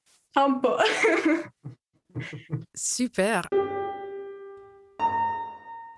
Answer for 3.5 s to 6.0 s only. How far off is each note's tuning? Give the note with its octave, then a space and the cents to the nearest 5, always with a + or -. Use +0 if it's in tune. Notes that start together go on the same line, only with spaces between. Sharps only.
G4 +15
A#5 -25